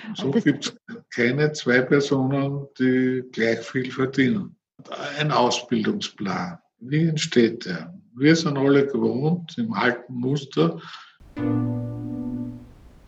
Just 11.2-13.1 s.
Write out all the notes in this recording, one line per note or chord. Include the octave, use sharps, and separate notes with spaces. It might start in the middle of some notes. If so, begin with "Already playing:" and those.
A#2 B3 D4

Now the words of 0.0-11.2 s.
So gibt es keine zwei Personen, die gleich viel verdienen. Ein Ausbildungsplan. Wie entsteht der? Wir sind alle gewohnt im alten Muster,